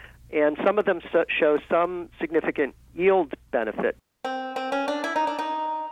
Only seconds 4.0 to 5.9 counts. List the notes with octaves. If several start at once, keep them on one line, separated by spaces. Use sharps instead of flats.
C4
C4
C#4
D4
E4
D#4
D4
D#4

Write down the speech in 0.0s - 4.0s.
and some of them show some significant yield benefit.